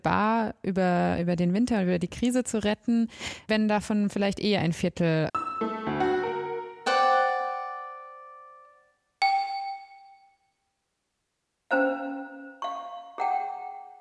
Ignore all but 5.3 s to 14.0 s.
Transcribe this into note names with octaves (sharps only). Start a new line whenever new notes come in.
E6
A3
D2
F#4
A#4
C5 D5 F#5 G5
G5
C#4 B4 C5 F5
F5 C#6
G#4 F#5 G5